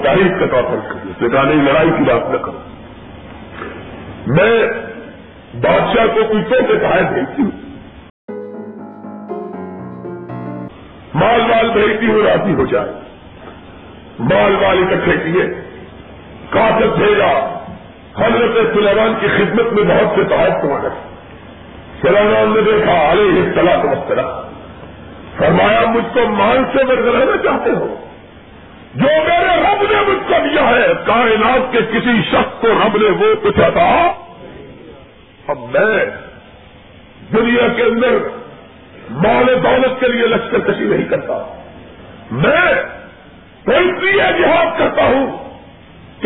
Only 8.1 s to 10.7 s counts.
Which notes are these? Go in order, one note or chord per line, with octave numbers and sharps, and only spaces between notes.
G#2 G#4 B4
A1
G#1
G#1
F#3 F4 G#4
F#2
B1
F3
B1
D4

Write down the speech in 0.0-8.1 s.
تاریخ کے طور پر نہیں لڑائی کی بات نہ کروں۔ میں بادشاہ کو کچھ سے باہر بھیجتی ہوں۔